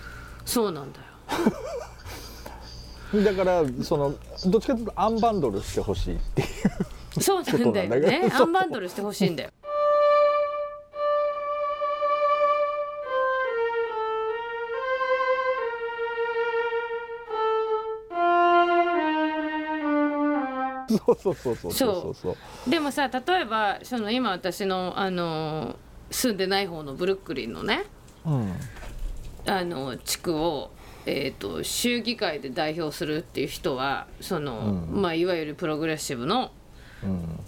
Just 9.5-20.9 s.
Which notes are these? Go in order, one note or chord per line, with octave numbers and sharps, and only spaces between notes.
D5
D5
D5
C5
A#4
A4
A#4
C5
A#4
A4
F4
D#4
D#4
D4
D4
C4